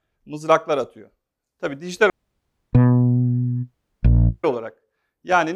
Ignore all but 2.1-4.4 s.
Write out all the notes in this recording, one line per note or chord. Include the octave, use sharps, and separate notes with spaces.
B2
A#1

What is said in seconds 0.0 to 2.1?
mızraklar atıyor. Tabii dijital